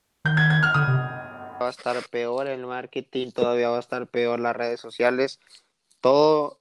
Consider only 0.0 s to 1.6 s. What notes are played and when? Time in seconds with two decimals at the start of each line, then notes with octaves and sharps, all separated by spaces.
0.25 D#3 G6
0.37 G#6
0.50 G#6
0.63 F6
0.74 D3 D#6
0.87 C3